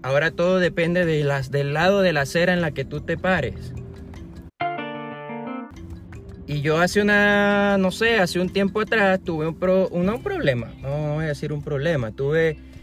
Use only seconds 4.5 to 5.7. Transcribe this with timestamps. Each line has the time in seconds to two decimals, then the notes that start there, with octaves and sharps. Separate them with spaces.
4.61 D3 F4 F5
4.78 A#3 D4 D5
4.95 D3
5.12 D3
5.29 A#3
5.47 C4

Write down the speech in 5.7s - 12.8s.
Y yo hace una, no sé, hace un tiempo atrás tuve un, un problema, no voy a decir un problema, tuve